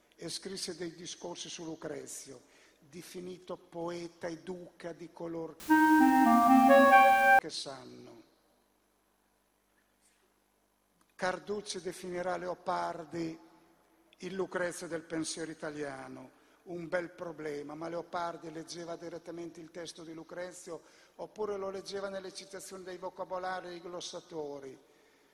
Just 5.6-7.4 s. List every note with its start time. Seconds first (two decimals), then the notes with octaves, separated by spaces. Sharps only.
5.70 D#4
6.00 C4
6.25 A#3
6.48 C4
6.69 C#5
6.92 G5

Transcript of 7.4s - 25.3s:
che sanno. Carducci definirà Leopardi il Lucrezio del pensiero italiano un bel problema, ma Leopardi leggeva direttamente il testo di Lucrezio oppure lo leggeva nelle citazioni dei vocabolari dei glossatori.